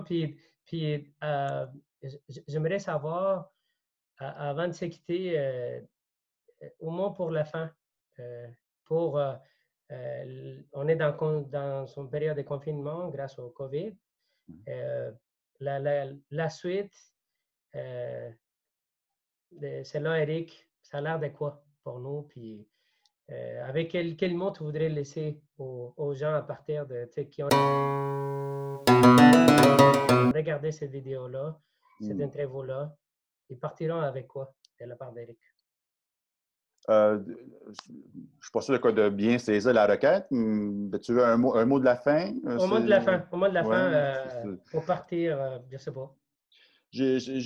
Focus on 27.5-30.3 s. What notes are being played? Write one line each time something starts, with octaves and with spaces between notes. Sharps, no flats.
C#3
B2
B2
D3
E3
D3
B2
C#3
C#3
C#3
B2